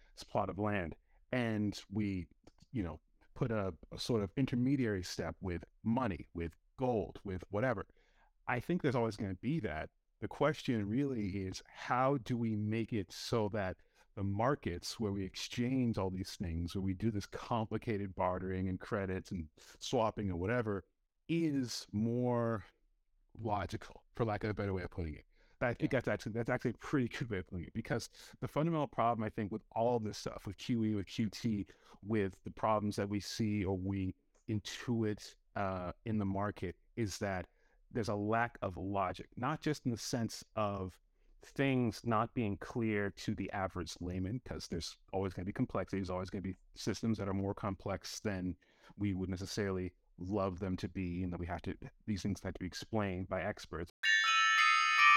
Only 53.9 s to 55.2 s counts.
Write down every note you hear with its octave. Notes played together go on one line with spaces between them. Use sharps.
G6 A6 A#6 C#7 F7
E6 F6 D#7 F#7
D#6 E6 C7 C#7 D#7 F#7
D6 A#6 D7 D#7 F#7 G7